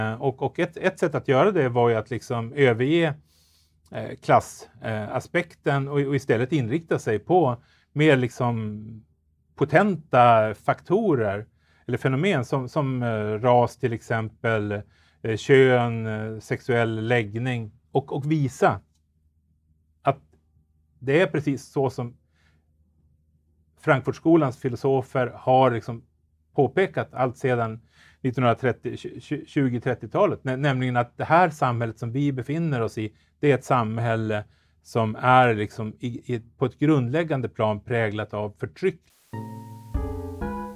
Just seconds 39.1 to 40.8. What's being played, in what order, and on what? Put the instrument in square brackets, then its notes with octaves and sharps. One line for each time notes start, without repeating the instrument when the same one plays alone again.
[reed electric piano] A2 C3 A#5
[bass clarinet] F2 [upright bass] C#4 [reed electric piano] G#4 D5
[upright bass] G#3 [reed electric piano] F4 G#5 [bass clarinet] B4